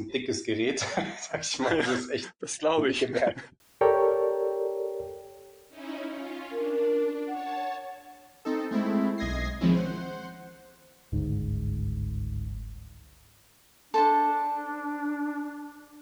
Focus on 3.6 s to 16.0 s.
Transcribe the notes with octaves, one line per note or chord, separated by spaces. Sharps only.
G4 A4 A#4 C#5 D5 G5
C#4 D#4 E4
C#4 F4
D4 A#4
C#5 F#5 A5
C4 D#4 A4
G#3 A3 C4 E4
B1 D#5 G#6 A#6 C7
D#3 F3 G#3 C4 C#4 E4
C5 F#5
G1 C#2 G#2
D4 A4 C5 A5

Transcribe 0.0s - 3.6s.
ein dickes Gerät, sag ich mal. Das ist echt. das glaube ich.